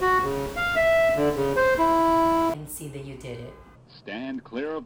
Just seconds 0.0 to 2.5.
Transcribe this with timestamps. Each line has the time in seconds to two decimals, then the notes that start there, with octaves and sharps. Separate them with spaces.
0.01 F#4
0.24 C#3
0.56 F5
0.76 E5
1.16 D3
1.37 C#3
1.56 C5
1.78 E4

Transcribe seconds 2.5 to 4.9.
and see that you did it. Stand clear of